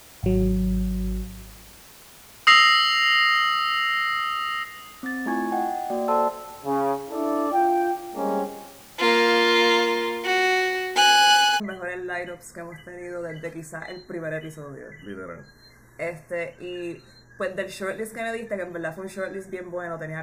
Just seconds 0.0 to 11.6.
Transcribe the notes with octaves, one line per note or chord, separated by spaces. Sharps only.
G#1 F#3
D#6 E6 A#6 C7 F7
C4 A6
A3 E4 F4 G#5 C#6 G#6
D#5 F#5 G5
A#3 F#4 D5 G5
A4 C5 D5 A5 C6 E6
C#3
D4 E4 A4 D5
F4 G5
G3 G#3 A#3 C4 C#4
A#3 F4
F#4
G#5 F#6